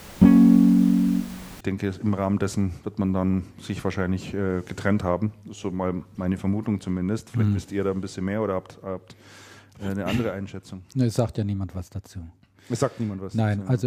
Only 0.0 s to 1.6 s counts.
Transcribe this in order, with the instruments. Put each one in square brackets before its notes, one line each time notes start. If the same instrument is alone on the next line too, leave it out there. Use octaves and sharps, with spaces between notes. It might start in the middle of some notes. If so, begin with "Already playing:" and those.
[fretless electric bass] F#3 A#3 B3 C#4